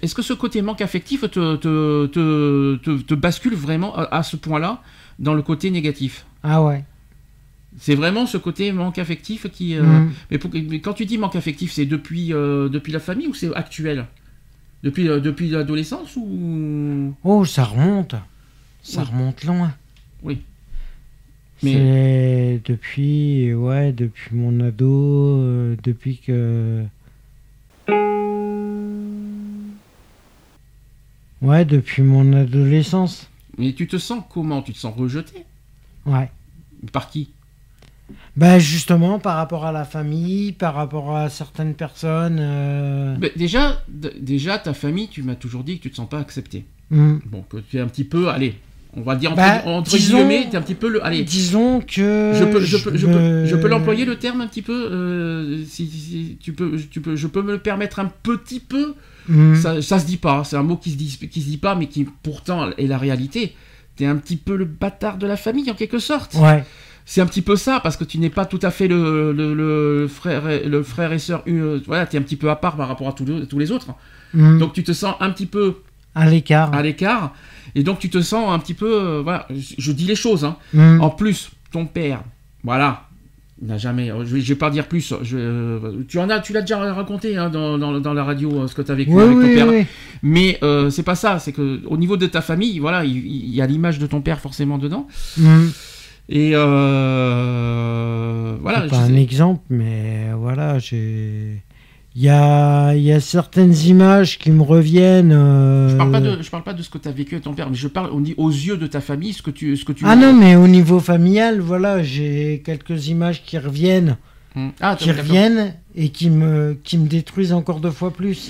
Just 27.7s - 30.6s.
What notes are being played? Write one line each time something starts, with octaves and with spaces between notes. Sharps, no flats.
G#3 G#4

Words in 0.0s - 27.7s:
Est-ce que ce côté manque affectif te, te, te, te- te bascule vraiment à, à ce point-là dans le côté négatif? Ah ouais. C'est vraiment ce côté manque affectif qui. euh, Mm. mais, pour- mais quand tu dis manque affectif, c'est depuis, euh, depuis la famille ou c'est actuel? Depuis, euh, depuis l'adolescence ou? Oh, ça remonte. Ça remonte loin. Oui. Mais depuis, ouais, depuis mon ado, euh, depuis que.